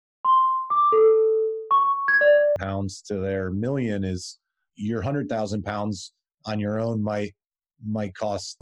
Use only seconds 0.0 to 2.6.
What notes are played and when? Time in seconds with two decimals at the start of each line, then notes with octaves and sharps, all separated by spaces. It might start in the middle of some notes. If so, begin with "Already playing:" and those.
0.25 C6
0.70 D6
0.92 A4
1.71 C#6
2.08 G#6
2.21 D5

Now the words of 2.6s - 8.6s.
pounds to their million is your 100,000 pounds on your own might might cost